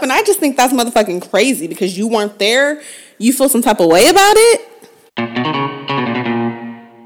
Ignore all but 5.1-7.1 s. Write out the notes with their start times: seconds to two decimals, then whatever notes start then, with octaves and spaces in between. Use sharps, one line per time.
5.18 A#2
5.36 B2
5.45 D#3
5.54 C#3
5.89 C#3
5.98 B2
6.06 A#2
6.15 B2
6.26 A#2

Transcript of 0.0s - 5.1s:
And I just think that's motherfucking crazy because you weren't there. You feel some type of way about it.